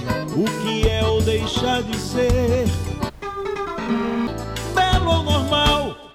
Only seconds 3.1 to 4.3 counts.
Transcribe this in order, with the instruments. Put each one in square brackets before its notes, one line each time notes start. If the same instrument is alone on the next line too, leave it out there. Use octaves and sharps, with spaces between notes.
[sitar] G4
G#4
G4
E4
G#3
[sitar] G3 [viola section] A#3